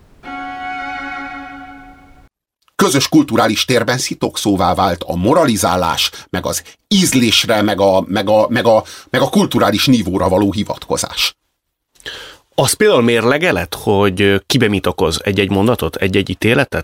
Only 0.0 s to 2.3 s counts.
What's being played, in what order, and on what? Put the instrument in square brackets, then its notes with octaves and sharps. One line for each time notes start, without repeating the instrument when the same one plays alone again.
[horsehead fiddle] C#4 F#5